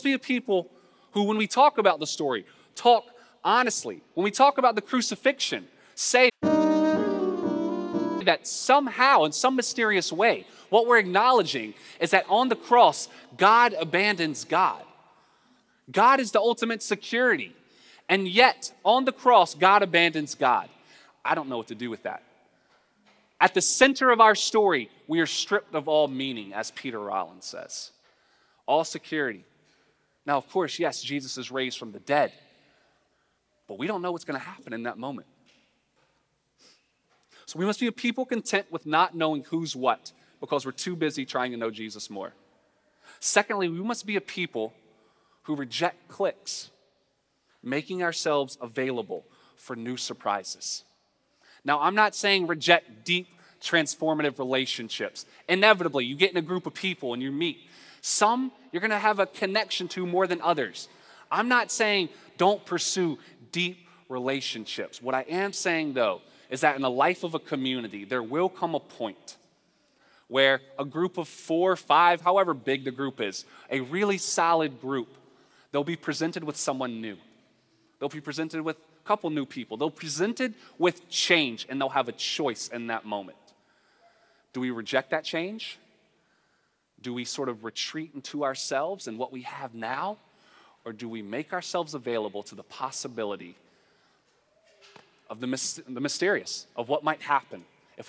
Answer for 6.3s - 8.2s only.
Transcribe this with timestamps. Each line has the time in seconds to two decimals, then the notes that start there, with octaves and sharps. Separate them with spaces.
6.42 G3 A#3 D4 D#4
6.93 G3 A#3 D4 G#4
7.07 G4
7.19 F#4
7.31 F4
7.43 G3 A#3 D4 E4
7.69 F4
7.93 G3 A#3 D4 E4